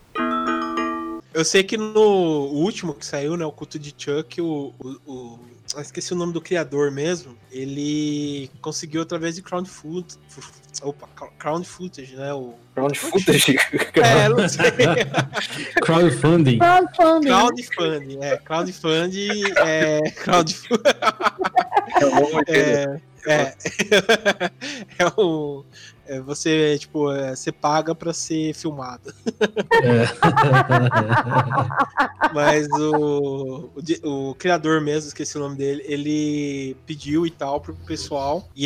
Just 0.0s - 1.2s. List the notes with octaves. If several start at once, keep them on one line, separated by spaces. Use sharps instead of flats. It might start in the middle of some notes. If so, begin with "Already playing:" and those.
B3 E4 A4 D#6
E6
B3 E4 A4 D#6
D6
B3 E4 A4 D6